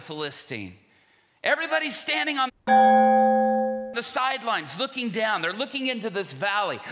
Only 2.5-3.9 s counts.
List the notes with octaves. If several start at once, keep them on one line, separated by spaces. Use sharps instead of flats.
A3 C5 G5 G#6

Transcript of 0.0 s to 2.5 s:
Philistine. Everybody's standing on